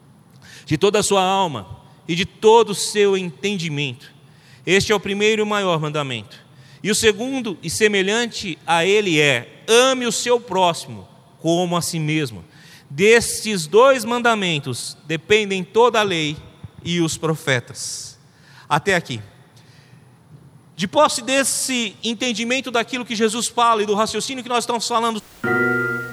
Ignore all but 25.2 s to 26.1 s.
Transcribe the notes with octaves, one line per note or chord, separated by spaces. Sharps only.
B2 B3 F4 A#4 F#5 F6 A#6 B6